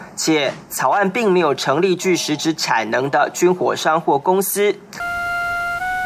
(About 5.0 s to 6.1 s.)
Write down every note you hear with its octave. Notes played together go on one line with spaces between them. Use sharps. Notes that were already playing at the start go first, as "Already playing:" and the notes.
Already playing: F5
F#5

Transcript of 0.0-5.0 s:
且草案并没有成立具实质产能的军火商或公司。